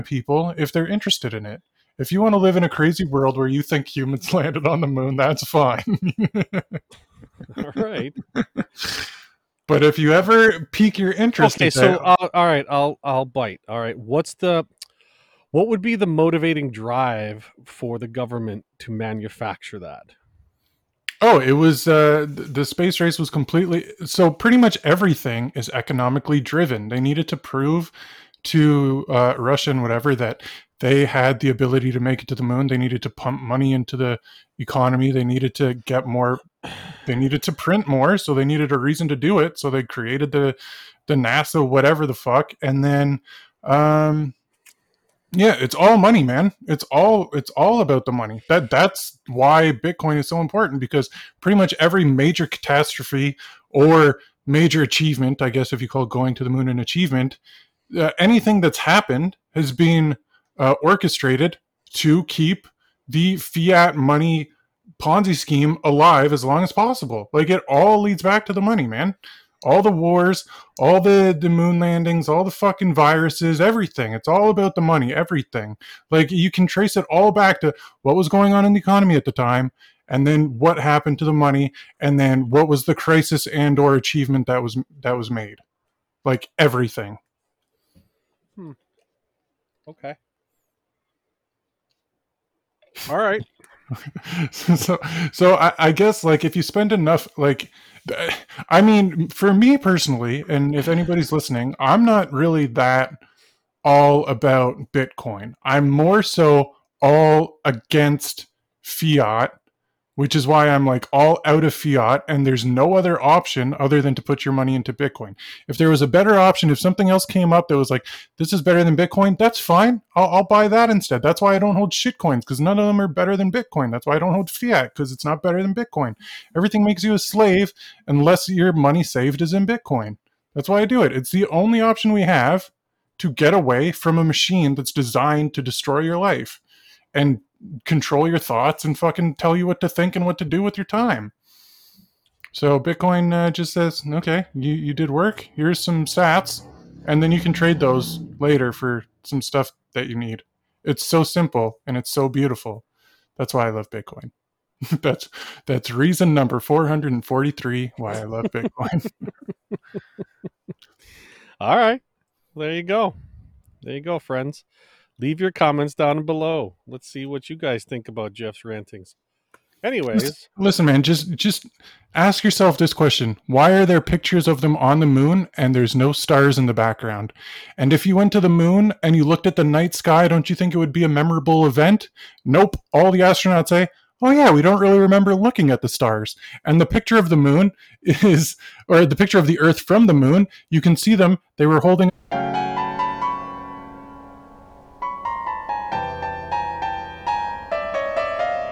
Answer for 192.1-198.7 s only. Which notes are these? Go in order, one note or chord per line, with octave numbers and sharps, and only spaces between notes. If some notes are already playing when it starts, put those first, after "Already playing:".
C#3 F#3 A3 C#4 F5 G5
F#5 G#5
A5 B5
A5 B5
B5 C#6
B5 C#6
A#5 C6
A5 B5
G#5 A#5
E2 C3 E3 G5 A5
G5 A5
G#5 A#5
G5 A5
G#5 A#5
D5 E5
C#5 D#5
D5 E5
D#5 F5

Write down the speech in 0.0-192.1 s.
people if they're interested in it. If you want to live in a crazy world where you think humans landed on the moon, that's fine. All right. but if you ever pique your interest, okay so say, uh, all right i'll i'll bite all right what's the what would be the motivating drive for the government to manufacture that oh, it was uh, the space race was completely so. Pretty much everything is economically driven. They needed to prove to uh, Russia and whatever that they had the ability to make it to the moon. They needed to pump money into the economy. They needed to get more. They needed to print more, so they needed a reason to do it. So they created the the NASA whatever the fuck, and then um, Yeah, it's all money, man. It's all it's all about the money. That that's why Bitcoin is so important because pretty much every major catastrophe or major achievement, I guess if you call going to the moon an achievement, uh, anything that's happened has been uh, orchestrated to keep the fiat money Ponzi scheme alive as long as possible. Like it all leads back to the money, man all the wars, all the the moon landings, all the fucking viruses, everything. It's all about the money, everything. Like you can trace it all back to what was going on in the economy at the time and then what happened to the money and then what was the crisis and or achievement that was that was made. Like everything. Hmm. Okay. All right. So so I, I guess like if you spend enough like I mean, for me personally, and if anybody's listening, I'm not really that all about Bitcoin. I'm more so all against fiat which is why I'm like all out of fiat and there's no other option other than to put your money into Bitcoin. If there was a better option, if something else came up that was like, this is better than Bitcoin, that's fine. I'll, I'll buy that instead. That's why I don't hold shitcoins because none of them are better than Bitcoin. That's why I don't hold fiat because it's not better than Bitcoin. Everything makes you a slave unless your money saved is in Bitcoin. That's why I do it. It's the only option we have to get away from a machine that's designed to destroy your life. And control your thoughts and fucking tell you what to think and what to do with your time. So Bitcoin uh, just says, okay, you, you did work. Here's some sats, and then you can trade those later for some stuff that you need. It's so simple and it's so beautiful. That's why I love Bitcoin. that's that's reason number 443 why I love Bitcoin. All right. There you go. There you go, friends leave your comments down below. Let's see what you guys think about Jeff's rantings. Anyways, listen, man, just just ask yourself this question: Why are there pictures of them on the moon and there's no stars in the background? And if you went to the moon and you looked at the night sky, don't you think it would be a memorable event? Nope. All the astronauts say, "Oh yeah, we don't really remember looking at the stars." And the picture of the moon is, or the picture of the Earth from the moon, you can see them. They were holding